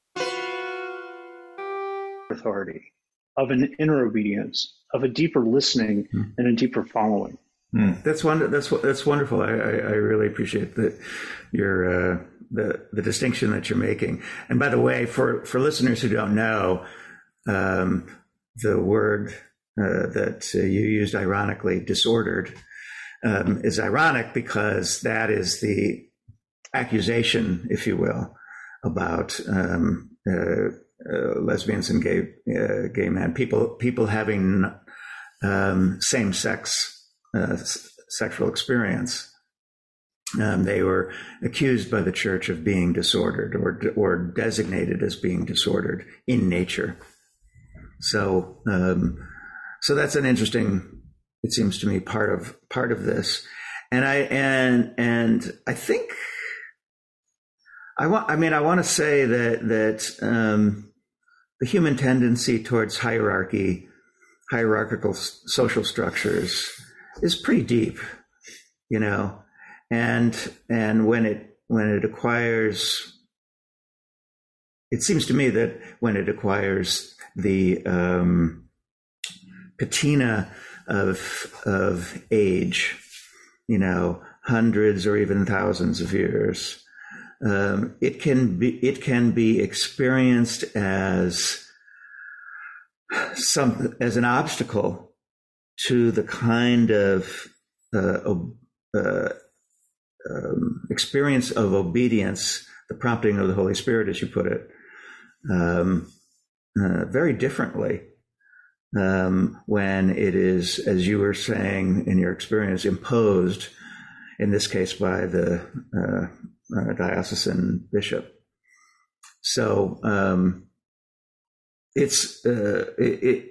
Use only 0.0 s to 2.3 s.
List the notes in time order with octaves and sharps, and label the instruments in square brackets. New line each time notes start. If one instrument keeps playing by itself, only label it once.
[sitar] F4 B4 [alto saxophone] F#4
[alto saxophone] G4